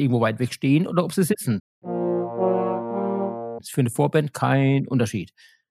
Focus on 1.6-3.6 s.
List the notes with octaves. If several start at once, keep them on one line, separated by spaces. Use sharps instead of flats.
A#2 F3
F#3
G3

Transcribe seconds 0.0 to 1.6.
irgendwo weit weg stehen oder ob sie sitzen.